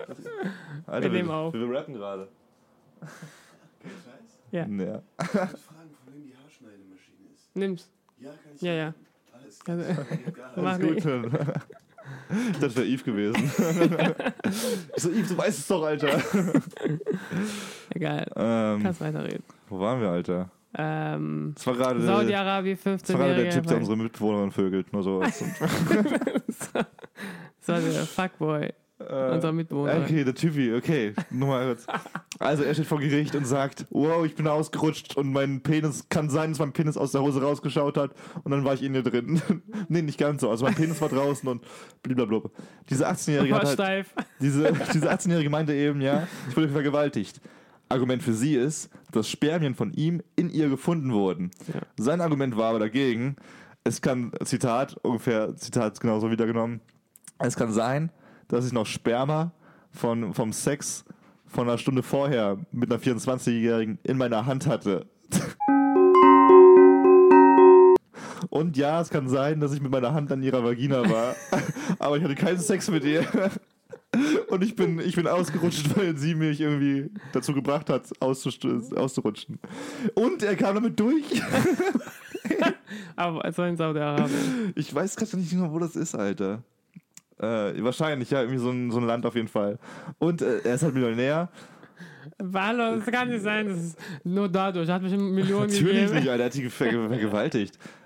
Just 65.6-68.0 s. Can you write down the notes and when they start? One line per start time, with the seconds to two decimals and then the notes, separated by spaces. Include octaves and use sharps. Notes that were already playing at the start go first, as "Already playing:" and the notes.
Already playing: G#5
65.68 C#4
65.96 F#4
66.15 C6
66.22 C#4 A#5
66.49 F#4
66.77 C#4
67.04 F#4
67.31 C#4 A#5
67.58 F#4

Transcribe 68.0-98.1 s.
Und ja, es kann sein, dass ich mit meiner Hand an ihrer Vagina war, aber ich hatte keinen Sex mit ihr. Und ich bin, ich bin ausgerutscht, weil sie mich irgendwie dazu gebracht hat, auszurutschen. Und er kam damit durch. Aber war in Saudi-Arabien. Ich weiß gerade nicht genau, wo das ist, Alter. Äh, wahrscheinlich, ja, irgendwie so ein, so ein Land auf jeden Fall. Und äh, er ist halt Millionär. Hallo, das kann nicht sein. Das ist nur dadurch. Er hat mich Millionen Natürlich gegeben. nicht, Alter, er hat die ver vergewaltigt.